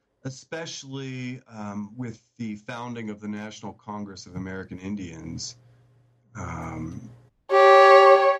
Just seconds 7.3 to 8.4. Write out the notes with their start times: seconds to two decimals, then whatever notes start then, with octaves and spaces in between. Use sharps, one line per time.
7.52 G4 C#5